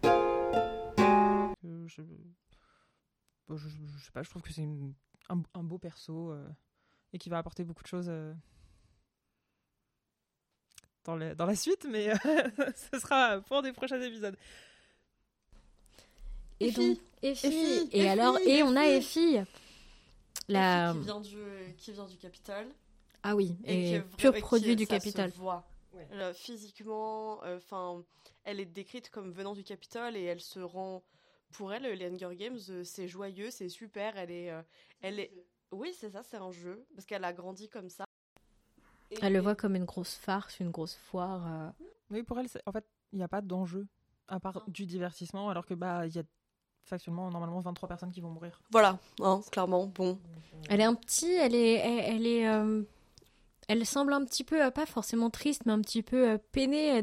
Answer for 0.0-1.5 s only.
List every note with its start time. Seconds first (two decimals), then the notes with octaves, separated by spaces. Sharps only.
0.03 F4 G#4 A#4 C5 D#5 F5
0.53 A4 F5
0.98 G#3 F#4 G4 D5 G#5